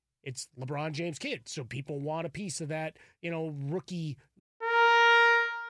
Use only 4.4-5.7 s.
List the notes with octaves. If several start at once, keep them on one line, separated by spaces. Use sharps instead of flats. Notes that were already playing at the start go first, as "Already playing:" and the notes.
A#4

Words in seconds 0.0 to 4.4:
it's LeBron James' kid, so people want a piece of that, you know, rookie,